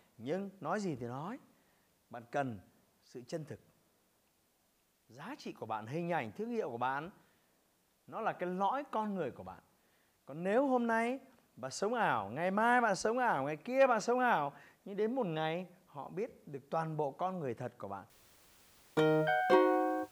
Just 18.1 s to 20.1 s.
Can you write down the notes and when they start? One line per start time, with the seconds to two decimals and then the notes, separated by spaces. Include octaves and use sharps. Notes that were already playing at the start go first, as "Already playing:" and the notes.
18.97 D#3 A#4 D#5
19.27 F#5 G6
19.50 D#4 F#4 C5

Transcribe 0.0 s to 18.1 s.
Nhưng nói gì thì nói, bạn cần sự chân thực. Giá trị của bạn, hình ảnh, thương hiệu của bạn nó là cái lõi con người của bạn. Còn nếu hôm nay bạn sống ảo, ngày mai bạn sống ảo, ngày kia bạn sống ảo, nhưng đến một ngày họ biết được toàn bộ con người thật của bạn